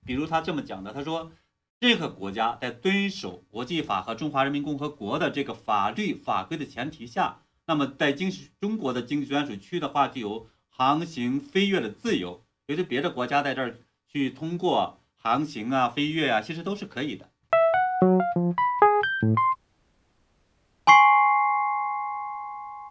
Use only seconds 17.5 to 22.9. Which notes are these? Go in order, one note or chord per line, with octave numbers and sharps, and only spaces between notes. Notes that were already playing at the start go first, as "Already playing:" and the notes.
E5
F#5
F#3
F5
F3
B5
G#4
G6
A2
C6
G#5 C6 C#6 C7